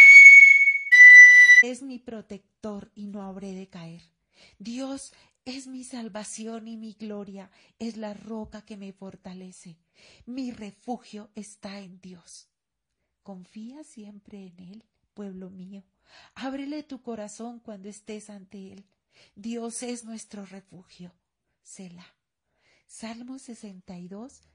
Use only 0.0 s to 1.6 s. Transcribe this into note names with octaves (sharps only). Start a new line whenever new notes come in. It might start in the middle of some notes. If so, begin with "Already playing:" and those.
Already playing: C#7
B6